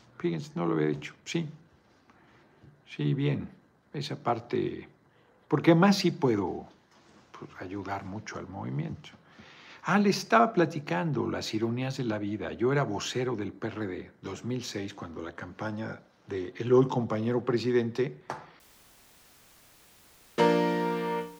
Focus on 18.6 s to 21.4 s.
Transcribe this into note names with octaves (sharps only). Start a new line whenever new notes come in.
F3 A#3 D4 A#4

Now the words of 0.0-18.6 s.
Fíjense, no lo había dicho. Sí. Sí, bien. Esa parte. Porque más sí puedo pues, ayudar mucho al movimiento. Ah, le estaba platicando las ironías de la vida. Yo era vocero del PRD 2006 cuando la campaña de el hoy compañero presidente,